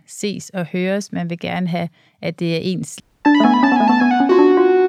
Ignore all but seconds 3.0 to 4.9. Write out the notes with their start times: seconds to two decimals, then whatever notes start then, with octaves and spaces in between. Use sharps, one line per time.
3.25 D4 A5
3.35 B5
3.40 A3
3.44 B3 G#5
3.54 B5
3.63 C#4 A5
3.72 B3
3.76 A3 G#5
3.88 B3 A5
4.00 B3 G#5
4.11 F#5
4.20 C#4
4.29 F4 F#4
4.39 D4
4.57 F4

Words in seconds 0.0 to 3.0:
ses og høres. Man vil gerne have, at det er ens